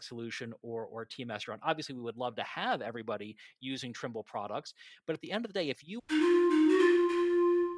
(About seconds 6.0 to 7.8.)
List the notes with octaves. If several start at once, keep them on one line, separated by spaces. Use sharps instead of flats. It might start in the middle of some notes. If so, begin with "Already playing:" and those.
D#4
F4
D#4
F#4
F4
F4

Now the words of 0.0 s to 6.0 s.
solution or, or TMS you're on. Obviously, we would love to have everybody using Trimble products, but at the end of the day, if you